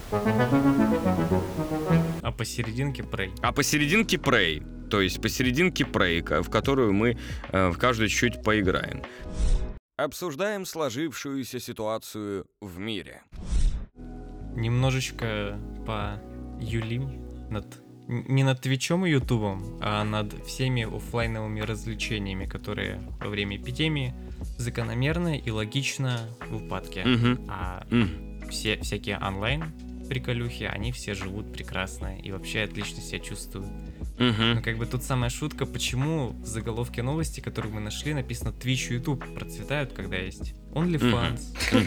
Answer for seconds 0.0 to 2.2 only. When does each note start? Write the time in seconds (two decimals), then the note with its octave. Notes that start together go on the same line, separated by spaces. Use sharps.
0.12 G#2 G#3
0.25 A2 A3
0.38 B2 B3
0.51 C#3 C#4
0.64 C#3 C#4
0.78 A2 A3
0.91 E2 E3
1.04 F#2 F#3
1.17 E2 E3
1.30 F#2 F#3
1.57 D#3
1.70 D#3
1.85 F#3
1.89 E2 E3